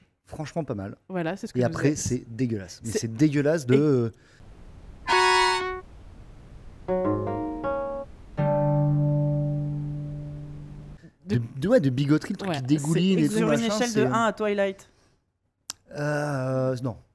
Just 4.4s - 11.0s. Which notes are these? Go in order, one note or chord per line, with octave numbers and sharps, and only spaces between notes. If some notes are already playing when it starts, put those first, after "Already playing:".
F#4 F#5 G#5 A#5 B5
F#3
G#2
A#3
C#4
D3 G3 A3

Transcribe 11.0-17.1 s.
de- de, de- ouais, de bigoterie, le truc Ouais, qui dégouline et tout. Sur une machin, échelle de c'est- 1 à Twilight. Euh, non,